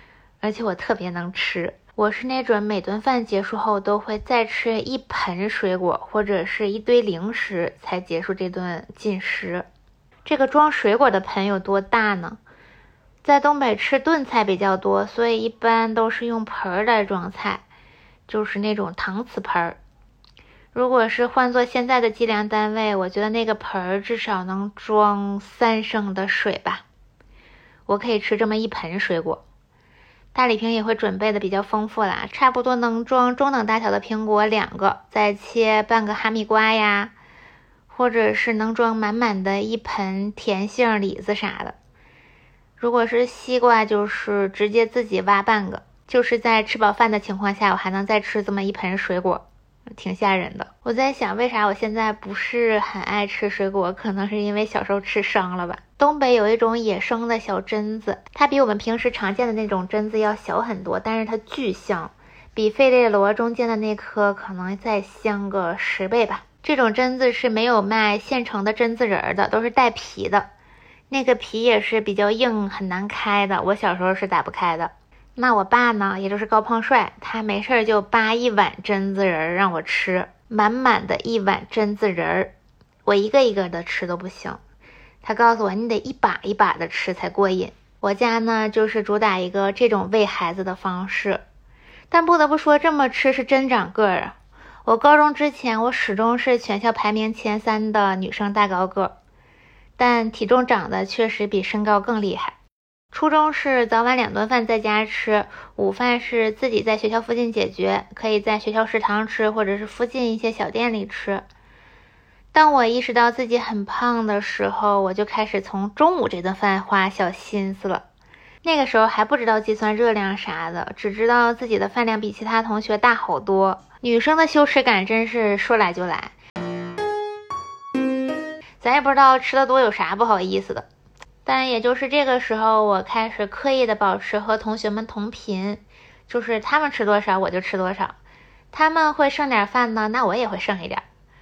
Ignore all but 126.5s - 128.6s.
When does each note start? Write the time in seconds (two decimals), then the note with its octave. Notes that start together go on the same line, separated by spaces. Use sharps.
126.56 A#1
126.98 G#4
127.50 C#6
127.95 C4
128.28 D#4